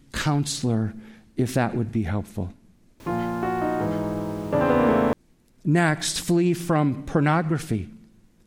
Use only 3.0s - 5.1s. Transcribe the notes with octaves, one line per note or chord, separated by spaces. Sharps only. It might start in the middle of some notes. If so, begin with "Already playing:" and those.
A#2 F3 F4
F#4
D#4
G#2 E3
E2 C#3 E3 D4
C4
B3
A#3
A3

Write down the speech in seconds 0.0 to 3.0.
counselor if that would be helpful.